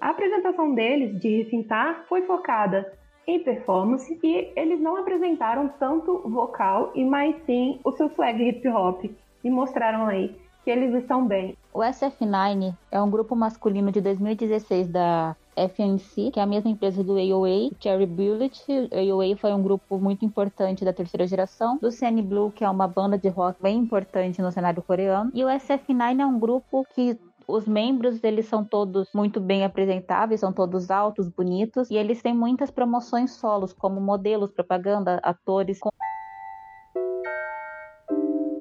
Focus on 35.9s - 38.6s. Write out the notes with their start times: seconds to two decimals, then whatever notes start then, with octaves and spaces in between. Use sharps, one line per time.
36.00 G5 A5 B6
36.95 F#4 B4 E5
37.24 D#5 A5 F6 G6 A#6 C#7
38.08 D4 D#4 G4 C5 E5